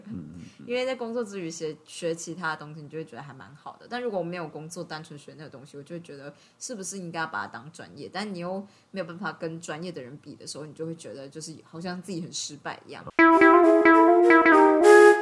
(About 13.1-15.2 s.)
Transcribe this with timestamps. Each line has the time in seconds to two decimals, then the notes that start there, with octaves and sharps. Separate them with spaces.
13.19 E4
13.34 G4
13.41 E4
13.53 F4
13.63 E4 G#4
13.85 E4
13.93 A4
14.08 F4
14.22 A#4
14.30 E4
14.46 E4
14.51 D#4 G4
14.81 F4 G#4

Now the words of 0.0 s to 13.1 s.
嗯嗯，因为在工作之余学学其他的东西，你就会觉得还蛮好的。但如果我没有工作，单纯学那个东西，我就会觉得是不是应该把它当专业？但你又没有办法跟专业的人比的时候，你就会觉得就是好像自己很失败一样。